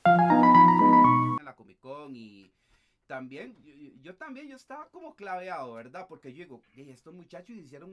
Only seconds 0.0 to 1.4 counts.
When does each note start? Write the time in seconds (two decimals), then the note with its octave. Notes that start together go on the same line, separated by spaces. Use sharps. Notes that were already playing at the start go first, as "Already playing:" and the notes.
0.06 F3 F5
0.19 G#5
0.30 B3 D#4 A#5
0.43 B5
0.55 F3 B5
0.68 A#5
0.79 G#3 B3 D#4 B5
0.93 B5
1.04 B2 C#6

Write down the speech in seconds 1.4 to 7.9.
en la Comic Con y también, yo, también, yo estaba como claveado, ¿verdad? Porque yo digo, estos muchachos hicieron